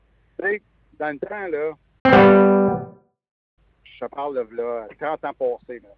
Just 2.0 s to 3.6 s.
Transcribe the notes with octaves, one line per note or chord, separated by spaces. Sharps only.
C4
G3 B3